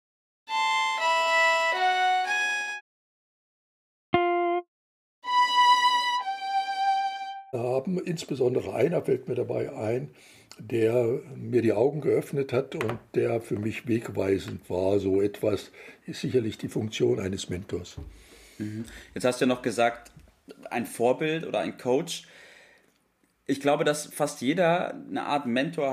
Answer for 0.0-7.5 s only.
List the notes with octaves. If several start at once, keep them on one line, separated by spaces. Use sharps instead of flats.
A5 C6
E5 B5
F#4 F#5
G#5
F4
B5
G5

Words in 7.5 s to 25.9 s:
haben, insbesondere einer fällt mir dabei ein, der mir die Augen geöffnet hat und der für mich wegweisend war. So etwas ist sicherlich die Funktion eines Mentors. Mhm. Jetzt hast du ja noch gesagt, ein Vorbild oder ein Coach. Ich glaube, dass fast jeder eine Art Mentor